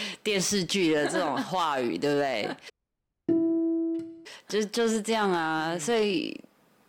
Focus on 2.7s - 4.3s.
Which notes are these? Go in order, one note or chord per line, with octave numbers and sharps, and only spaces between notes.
E4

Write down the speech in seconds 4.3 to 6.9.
就就是这样啊，所以